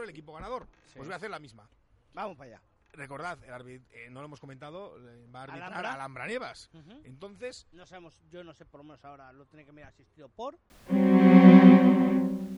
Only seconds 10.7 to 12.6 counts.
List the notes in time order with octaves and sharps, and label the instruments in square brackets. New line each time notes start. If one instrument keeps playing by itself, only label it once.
[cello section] F#3 G3 C4